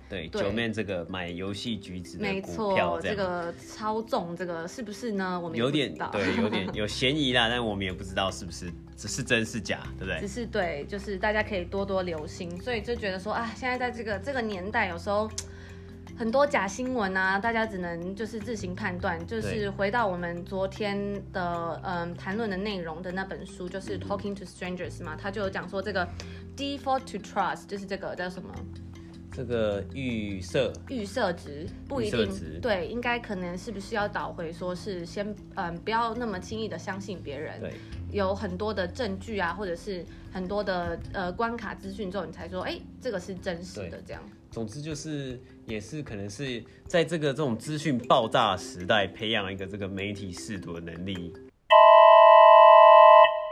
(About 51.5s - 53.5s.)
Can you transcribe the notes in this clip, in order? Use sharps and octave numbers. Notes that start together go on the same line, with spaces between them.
D#5 E5 A5 B5 C6